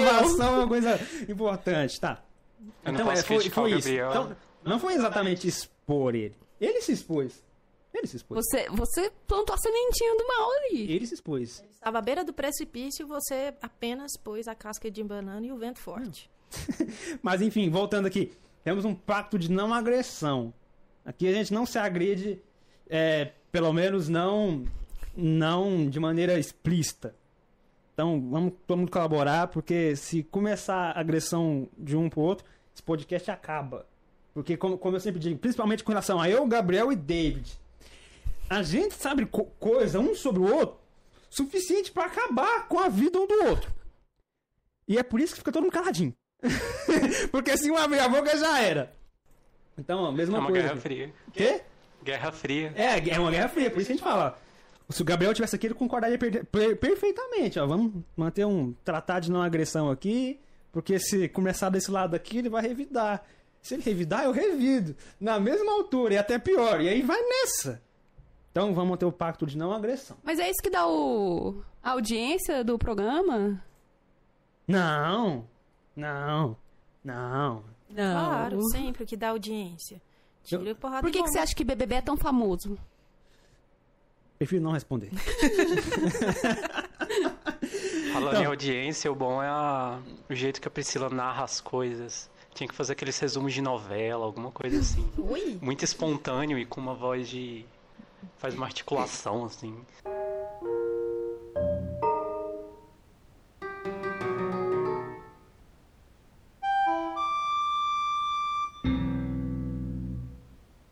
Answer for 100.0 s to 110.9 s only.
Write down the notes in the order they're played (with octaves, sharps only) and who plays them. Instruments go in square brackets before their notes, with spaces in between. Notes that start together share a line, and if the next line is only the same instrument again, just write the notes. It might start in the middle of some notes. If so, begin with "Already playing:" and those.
[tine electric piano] G4 D#5 G#5
F4 A#4
[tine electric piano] B1 F2 [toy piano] D5
[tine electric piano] D#4 G#4 D#5 [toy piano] A4 A#5
[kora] G4
G3
G4
B2
F#3
G#4
D#3
A4
[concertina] G5
E4
D6
[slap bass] B1 E3 C4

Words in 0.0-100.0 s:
aprovação é uma coisa importante, tá? Eu não posso criticar o Gabriel. Então, não foi exatamente expor ele. Ele se expôs. Ele se expôs. Você, você plantou a sementinha do mal ali. Ele se expôs. Estava à beira do precipício e você apenas pôs a casca de banana e o vento forte. Mas enfim, voltando aqui. Temos um pacto de não agressão. Aqui a gente não se agride, é, pelo menos não, não de maneira explícita. Então vamos todo mundo colaborar, porque se começar a agressão de um pro outro, esse podcast acaba. Porque, como, como eu sempre digo, principalmente com relação a eu, Gabriel e David, a gente sabe co- coisa um sobre o outro suficiente pra acabar com a vida um do outro. E é por isso que fica todo mundo caladinho. Porque se um abrir a boca já era. Então, ó, É mesma uma coisa. guerra fria. Quê? Guerra fria. É, é uma guerra fria, por isso que a gente fala. Se o Gabriel tivesse aqui, ele concordaria per- per- perfeitamente. Ó, vamos manter um tratado de não agressão aqui, porque se começar desse lado aqui, ele vai revidar. Se ele revidar, eu revido. Na mesma altura, e até pior. E aí vai nessa. Então vamos manter o pacto de não agressão. Mas é isso que dá o... a audiência do programa? Não, não, não. Não. Claro, sempre o que dá audiência. Tira a porrada Por que, que você acha que BBB é tão famoso? Prefiro não responder. Falando Então. em audiência, o bom é a- o jeito que a Priscila narra as coisas. Tinha que fazer aqueles resumos de novela, alguma coisa assim. Ui, Muito espontâneo e com uma voz de. faz uma articulação, assim.